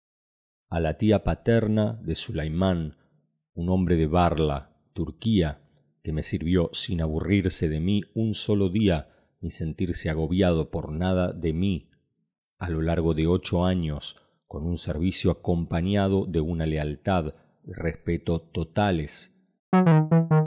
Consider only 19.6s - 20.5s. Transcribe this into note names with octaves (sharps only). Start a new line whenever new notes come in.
F#3
E3
D#3
E3
D#3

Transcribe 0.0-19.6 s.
A la tía paterna de Sulaimán, un hombre de Barla, Turquía, que me sirvió sin aburrirse de mí un solo día ni sentirse agobiado por nada de mí, a lo largo de ocho años, con un servicio acompañado de una lealtad respeto totales,